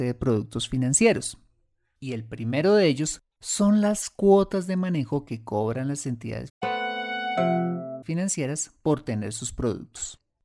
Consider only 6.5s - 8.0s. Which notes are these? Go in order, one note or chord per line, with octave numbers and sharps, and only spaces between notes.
A3 B3 C4 F#5
C3 F3 E5